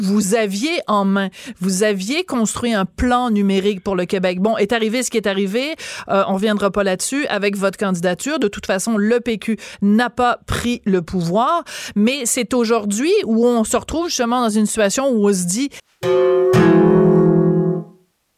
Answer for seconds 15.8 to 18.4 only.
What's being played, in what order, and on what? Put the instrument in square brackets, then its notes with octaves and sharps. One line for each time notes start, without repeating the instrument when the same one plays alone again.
[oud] F3 [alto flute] F#4
[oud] E3 F3 G#3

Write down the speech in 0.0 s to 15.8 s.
vous aviez en main, vous aviez construit un plan numérique pour le Québec. Bon, est arrivé ce qui est arrivé, euh, on reviendra pas là-dessus avec votre candidature. De toute façon, le PQ n'a pas pris le pouvoir, mais c'est aujourd'hui où on se retrouve justement dans une situation où on se dit